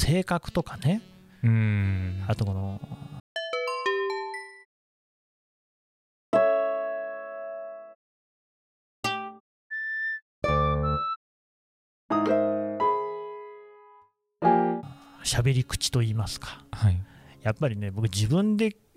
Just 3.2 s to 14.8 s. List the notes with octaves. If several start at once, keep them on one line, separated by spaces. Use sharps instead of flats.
E5
B4
C6
G4
A5
B6
C#5 E5
G4
A6
D2 D5 D6
E6
G#2 E4 A#5 D#6
A#4 C5 E5
G#4 B5
F3 A#3 G4 D5 G#5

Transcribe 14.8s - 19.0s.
喋り口といいますか。はいやっぱりね、僕、自分で